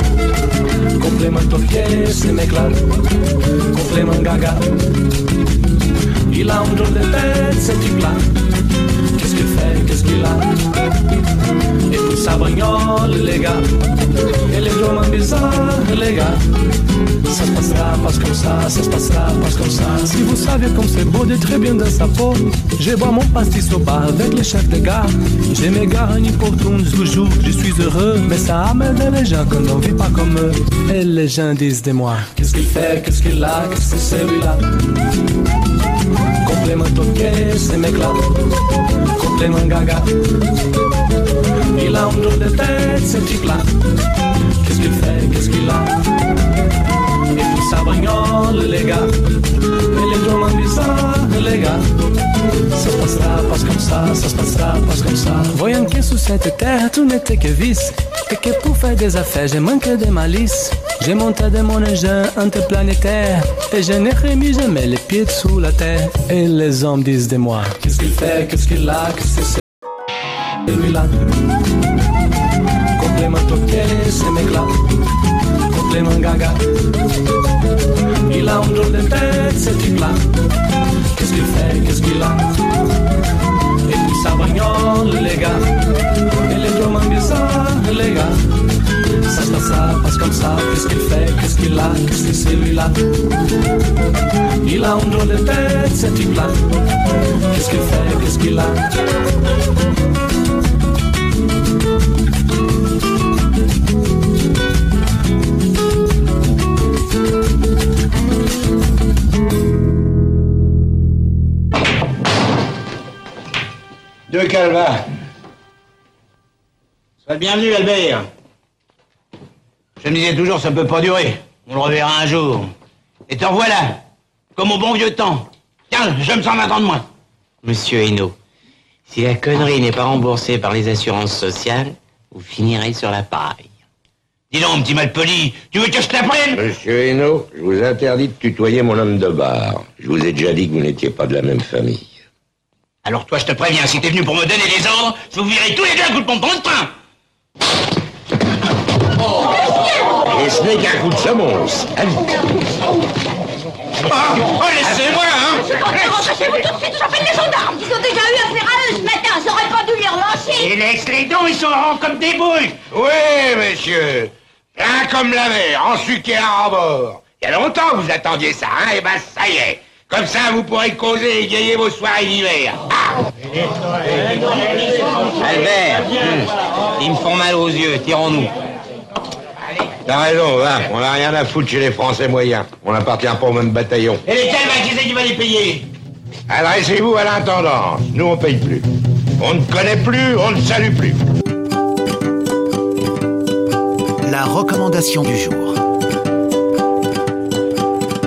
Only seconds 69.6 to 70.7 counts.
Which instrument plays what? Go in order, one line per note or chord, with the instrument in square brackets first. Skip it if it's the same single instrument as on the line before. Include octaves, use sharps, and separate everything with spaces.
[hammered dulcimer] G#4 C#5 D5 [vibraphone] B4 A#5
[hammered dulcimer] F#5 B5
[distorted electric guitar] G3 A#3
[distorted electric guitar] D#2 C#3 [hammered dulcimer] F4 G#4 D#5
[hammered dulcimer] C4 D4 E4 [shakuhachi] G#5
[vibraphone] G#3 D4 [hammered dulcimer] B3 D#5